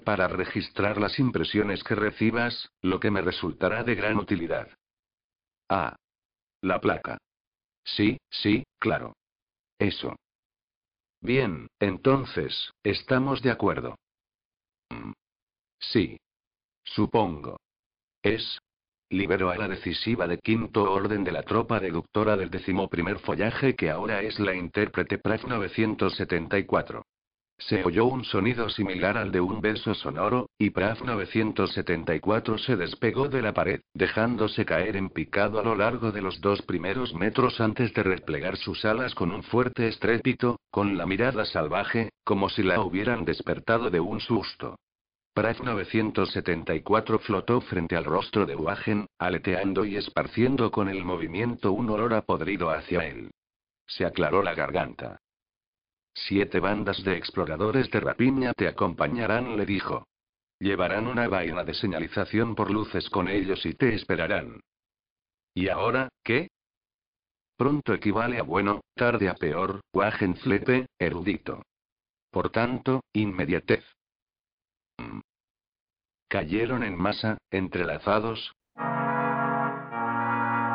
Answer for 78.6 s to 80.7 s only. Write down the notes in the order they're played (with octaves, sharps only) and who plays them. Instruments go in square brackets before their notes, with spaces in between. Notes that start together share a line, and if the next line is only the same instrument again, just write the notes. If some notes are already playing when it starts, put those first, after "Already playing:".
[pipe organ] C#3 E3 A#3 C#4 D#5
B4
A#2 A#3 C#4 A#4
B4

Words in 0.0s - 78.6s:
para registrar las impresiones que recibas, lo que me resultará de gran utilidad. Ah. La placa. Sí, sí, claro. Eso. Bien, entonces, estamos de acuerdo. Mm. Sí. Supongo. Es. liberó a la decisiva de quinto orden de la tropa deductora del decimoprimer follaje que ahora es la intérprete PRAF 974. Se oyó un sonido similar al de un beso sonoro, y PRAF 974 se despegó de la pared, dejándose caer en picado a lo largo de los dos primeros metros antes de replegar sus alas con un fuerte estrépito, con la mirada salvaje, como si la hubieran despertado de un susto. PRAF 974 flotó frente al rostro de Wagen, aleteando y esparciendo con el movimiento un olor a podrido hacia él. Se aclaró la garganta. Siete bandas de exploradores de rapiña te acompañarán, le dijo. Llevarán una vaina de señalización por luces con ellos y te esperarán. ¿Y ahora, qué? Pronto equivale a bueno, tarde a peor, flepe, erudito. Por tanto, inmediatez. Cayeron en masa, entrelazados,